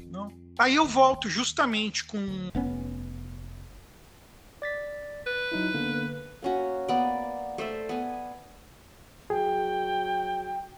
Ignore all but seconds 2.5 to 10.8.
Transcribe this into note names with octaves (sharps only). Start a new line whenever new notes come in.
F1 B3 C#4
D5 A6 B6
B4
F#3 D#4 E4
D3 A#3 B3
A#3 C#4 F#4
A#3 B3 D5
A3 C5 D5 E5
B3 G#5
F#3 G#4 G5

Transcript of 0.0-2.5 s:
que não. Aí eu volto justamente com,